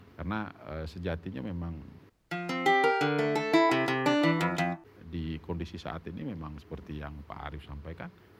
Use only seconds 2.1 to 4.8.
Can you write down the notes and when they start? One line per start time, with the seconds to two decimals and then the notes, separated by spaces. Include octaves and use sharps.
2.31 F3
2.49 C4
2.66 G4
2.84 A#4
3.01 D3
3.19 A3
3.35 A4
3.53 E4
3.71 C3
3.88 C3
4.06 D4
4.23 E3
4.41 F2
4.58 F2